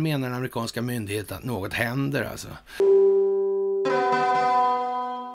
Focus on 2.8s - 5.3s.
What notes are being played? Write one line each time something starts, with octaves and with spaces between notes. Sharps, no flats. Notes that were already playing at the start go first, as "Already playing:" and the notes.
Already playing: G3
C4
B3
B3
B3